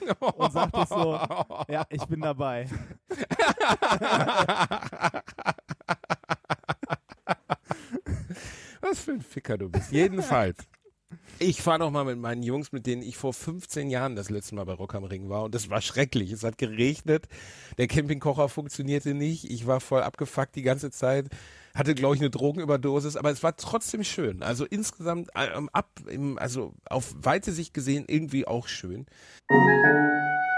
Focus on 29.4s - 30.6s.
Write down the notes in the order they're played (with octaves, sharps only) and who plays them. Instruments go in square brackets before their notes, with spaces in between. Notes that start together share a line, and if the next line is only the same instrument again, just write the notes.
[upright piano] C#3 F#3 [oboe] A#5
[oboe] G#5
[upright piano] D3 [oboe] F#5